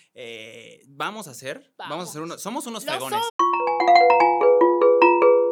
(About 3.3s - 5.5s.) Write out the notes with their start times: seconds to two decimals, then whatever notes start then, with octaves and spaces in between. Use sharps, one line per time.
3.39 F4 C#6
3.53 A#5
3.60 B4
3.67 G#5
3.80 F4 F#5
3.88 F5
3.95 F#5
4.01 B4
4.10 A#5
4.20 F4 G#5
4.41 G#4 B4
4.61 F4
4.82 G#4 B4
5.02 F4 A#5
5.22 G#4 B4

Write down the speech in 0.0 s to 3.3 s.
Eh, vamos a hacer. Vamos. a hacer uno. Somos unos fregones.